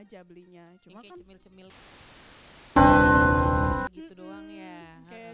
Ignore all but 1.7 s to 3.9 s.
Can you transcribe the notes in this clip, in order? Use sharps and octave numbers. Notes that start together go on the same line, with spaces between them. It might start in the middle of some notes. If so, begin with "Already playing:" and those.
D#1 C2 C4 D4 B4